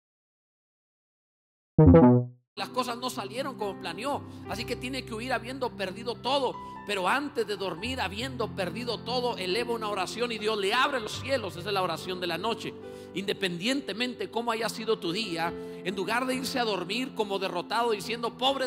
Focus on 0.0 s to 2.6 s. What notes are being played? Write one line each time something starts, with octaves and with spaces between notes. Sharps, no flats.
D#3
F2
E3
B2